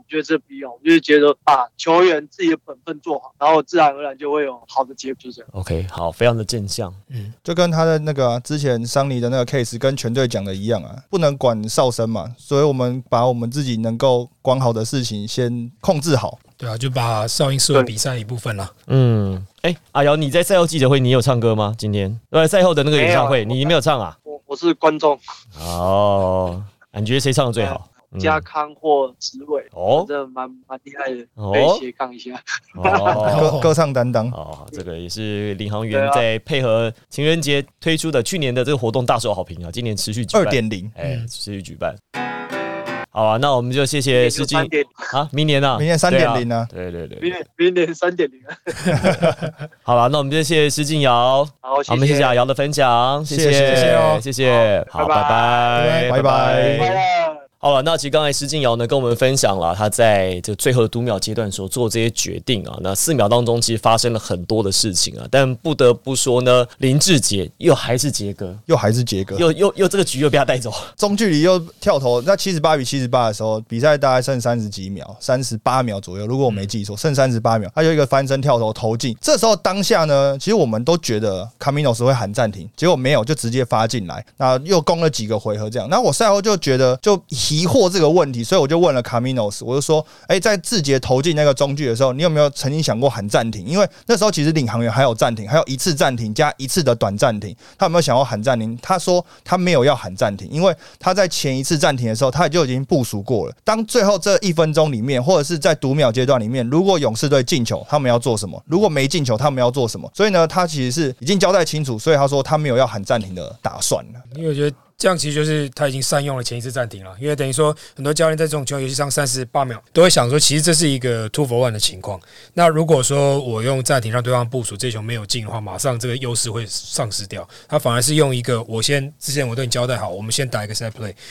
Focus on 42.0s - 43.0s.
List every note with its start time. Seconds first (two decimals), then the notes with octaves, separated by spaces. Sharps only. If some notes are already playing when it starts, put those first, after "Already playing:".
42.14 C#3 F3 G#3 B3
42.50 A2 E3 G3 C4
42.86 A#2 F3 A3 C4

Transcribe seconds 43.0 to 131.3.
好啊，那我们就谢谢施金，啊，明年啊，明年3.0啊。对对对对，明年明年三点零。好了，那我们就谢谢施静瑶，好，我们谢谢阿瑶的分享，谢谢。谢谢谢谢哦。谢谢，好，拜拜。拜拜，拜快乐。好了，那其实刚才施静瑶呢跟我们分享了他在这最后的读秒阶段所做这些决定啊。那四秒当中其实发生了很多的事情啊，但不得不说呢，林志杰又还是杰哥，又还是杰哥，又又又这个局又被他带走。中距离又跳投，那七十八比七十八的时候，比赛大概剩三十几秒，三十八秒左右，如果我没记错，剩三十八秒，他有一个翻身跳投投进。这时候当下呢，其实我们都觉得 Caminos 会喊暂停，结果没有，就直接发进来，那又攻了几个回合这样。那我赛后就觉得就 疑惑这个问题，所以我就问了 Caminos，我就说，哎、在志杰投进那个中距的时候，你有没有曾经想过喊暂停？因为那时候其实领航员还有暂停，还有一次暂停加一次的短暂停，他有没有想要喊暂停？他说他没有要喊暂停，因为他在前一次暂停的时候，他就已经部署过了。当最后这一分钟里面，或者是在读秒阶段里面，如果勇士队进球，他们要做什么？如果没进球，他们要做什么？所以呢，他其实是已经交代清楚，所以他说他没有要喊暂停的打算了。因为我觉得这样其实就是他已经善用了前一次暂停了，因为等于说很多教练在这种球游戏上三十八秒都会想说，其实这是一个 two for one 的情况。那如果说我用暂停让对方部署这球没有进的话，马上这个优势会丧失掉。他反而是用一个我先之前我对你交代好，我们先打一个 set play，